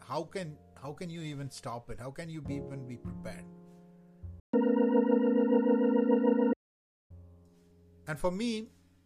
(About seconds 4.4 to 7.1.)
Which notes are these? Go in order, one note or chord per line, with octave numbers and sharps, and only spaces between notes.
A3 B3 C#4 A#4 B4 A#5